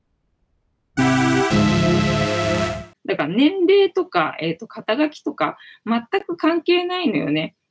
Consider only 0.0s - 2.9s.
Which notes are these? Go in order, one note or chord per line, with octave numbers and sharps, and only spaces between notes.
G#1 C3 C4 E4 G4 F#5
A1 D2 G#2 F3 G#3 E5
D#1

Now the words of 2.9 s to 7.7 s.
だから年齢とか、えっ、と、肩書きとか、全く関係ないのよね。